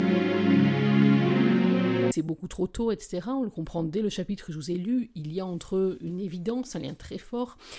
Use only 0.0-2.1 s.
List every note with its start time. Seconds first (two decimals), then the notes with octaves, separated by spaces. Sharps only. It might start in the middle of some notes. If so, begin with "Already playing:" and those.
Already playing: G#2 F#3 C#4 F4
0.52 C#3 G#3 C#4 F4
1.18 A#2 F#3 C4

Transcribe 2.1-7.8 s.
c'est beaucoup trop tôt, etc., on le comprend dès le chapitre que je vous ai lu, il y a entre eux une évidence, un lien très fort,